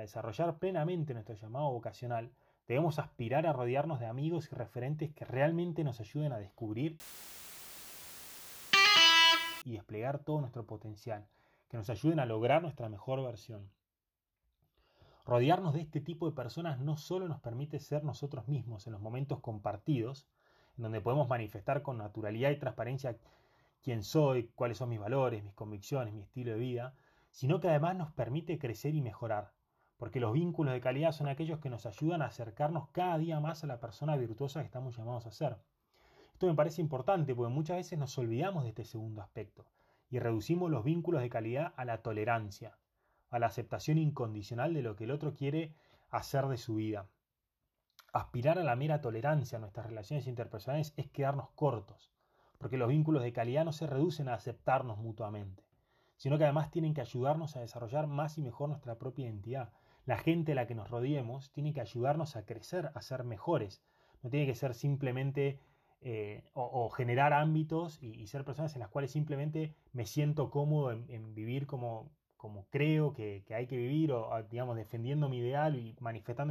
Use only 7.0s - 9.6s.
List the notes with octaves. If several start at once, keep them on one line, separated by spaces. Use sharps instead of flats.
G4
G#4
E4